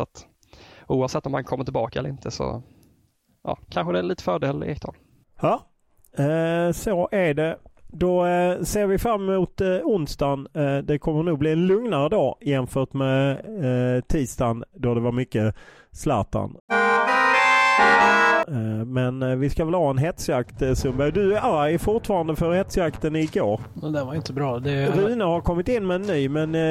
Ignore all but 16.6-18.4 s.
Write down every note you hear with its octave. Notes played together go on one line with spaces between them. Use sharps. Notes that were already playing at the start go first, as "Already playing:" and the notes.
G#3 A#3 G5
C4 A#4 B4 D#6
C#5 G5 A5 C6
G#3 A#3 C#4 G4 A#4 G#5
G#3 A#3 E4 E5 E6